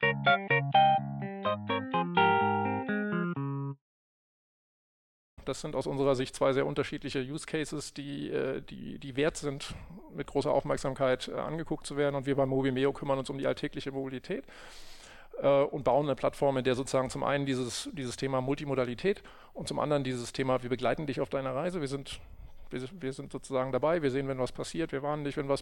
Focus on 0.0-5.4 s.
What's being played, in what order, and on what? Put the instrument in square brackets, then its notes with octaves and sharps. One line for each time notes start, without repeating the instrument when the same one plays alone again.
[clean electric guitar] C#2 A#4 C#5
G3 C#5 F5
C#3 A#4 C#5
C#2 D#5 G5
C#2
G3
G#2 C5 D#5
C4 A#4 C#5
F3 G#4 C5
G#2 G4 A#4
G#2
C4
G#3
F3
C#3